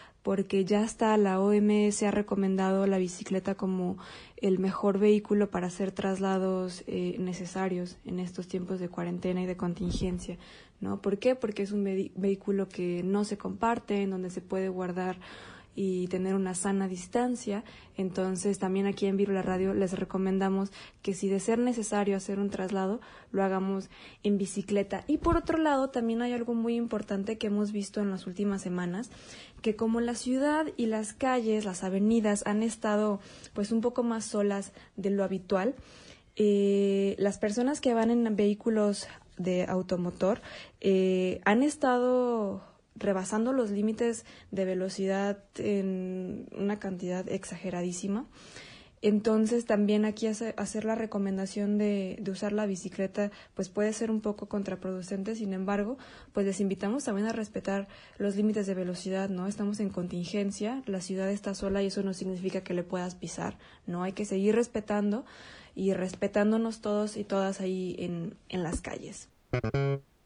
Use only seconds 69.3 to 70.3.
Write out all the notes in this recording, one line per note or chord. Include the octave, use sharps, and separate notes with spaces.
B2
A2
C#3